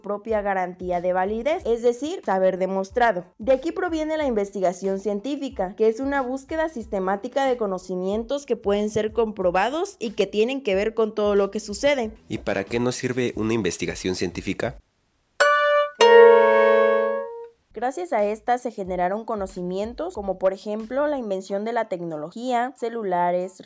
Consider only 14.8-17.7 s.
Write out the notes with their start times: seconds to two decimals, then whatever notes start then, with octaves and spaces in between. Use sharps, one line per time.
15.40 D5 F#6
16.01 A3 A#4 C#5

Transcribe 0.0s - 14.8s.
propia garantía de validez, es decir, saber demostrado. De aquí proviene la investigación científica, que es una búsqueda sistemática de conocimientos que pueden ser comprobados y que tienen que ver con todo lo que sucede. ¿Y para qué nos sirve una investigación científica?